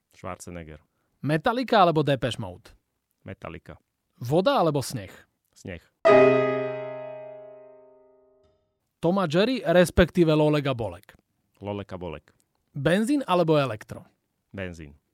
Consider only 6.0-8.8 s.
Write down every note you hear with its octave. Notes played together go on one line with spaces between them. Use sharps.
C3 G#4 D#5 E5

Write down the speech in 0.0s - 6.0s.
Schwarzenegger. Metallica alebo Depeche Mode? Metallica. Voda alebo sneh? Sneh.